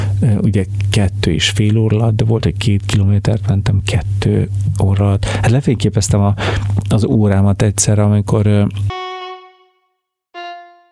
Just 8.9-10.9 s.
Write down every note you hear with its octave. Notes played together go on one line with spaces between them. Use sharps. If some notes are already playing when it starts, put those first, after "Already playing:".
Already playing: F#4
F4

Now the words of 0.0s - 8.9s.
ö, ugye kettő és fél óra de volt egy két kilométer, mentem kettő órát. Hát lefényképeztem a, az órámat egyszer, amikor